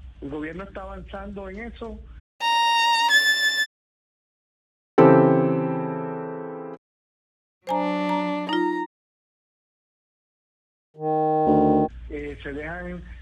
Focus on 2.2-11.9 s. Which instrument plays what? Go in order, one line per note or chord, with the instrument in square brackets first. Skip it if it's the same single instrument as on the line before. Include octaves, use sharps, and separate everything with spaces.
[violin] A#5
A6
[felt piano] C#3 E3 C4 G4 A4
[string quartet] F#3 D4 [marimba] C5 G#5 A#5
[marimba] A#5
[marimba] D#4 F4 [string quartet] A#5
[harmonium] D#3
[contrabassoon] D2